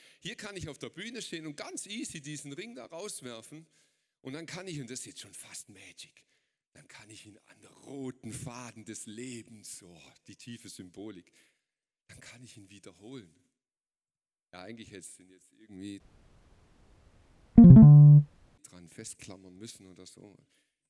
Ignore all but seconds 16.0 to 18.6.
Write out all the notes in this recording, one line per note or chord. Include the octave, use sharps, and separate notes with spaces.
A#3
F3
C3
A3
D3